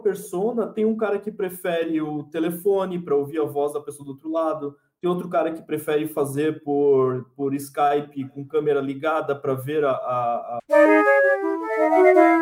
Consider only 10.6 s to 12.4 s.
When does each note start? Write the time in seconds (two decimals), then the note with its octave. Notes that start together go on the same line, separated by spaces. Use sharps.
10.69 D#4 D5
10.87 G#4
11.05 C#5
11.24 G4
11.42 E4
11.60 A4
11.69 E5
11.78 D#4 D#5 F5
11.90 E5 F#5
11.96 F#4
12.02 D#5 F5
12.14 E4 D#5 F5